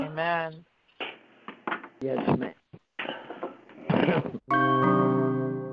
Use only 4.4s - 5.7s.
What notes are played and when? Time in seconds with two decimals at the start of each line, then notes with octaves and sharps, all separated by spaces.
4.51 C3 D#4 F5 C#6 G6
4.82 D#3 F#3 D4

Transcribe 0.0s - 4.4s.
Amen. Yes, ma'am.